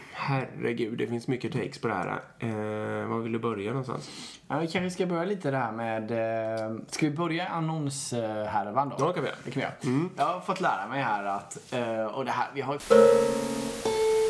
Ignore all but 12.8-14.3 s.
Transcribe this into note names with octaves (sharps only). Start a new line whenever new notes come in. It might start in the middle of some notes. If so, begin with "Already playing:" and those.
C#3 A3 A#3 A#4 C5 C#5
A4